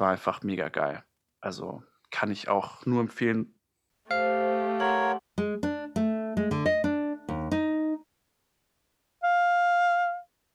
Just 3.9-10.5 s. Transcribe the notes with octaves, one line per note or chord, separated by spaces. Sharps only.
A3 G4 C5 F5
A#4 C#5 F#5 C6
G#3
D4
A3
G#3
D3
D#5
D4
D#2
D#4
F5